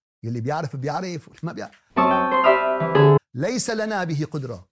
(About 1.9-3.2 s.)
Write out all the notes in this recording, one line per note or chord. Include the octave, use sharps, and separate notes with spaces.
F#2 C4 A5 C#6 D#6 E6
G5
C5 C6
G4 D5 E5 B5 D#6 F6
E3
D3 G#4 A4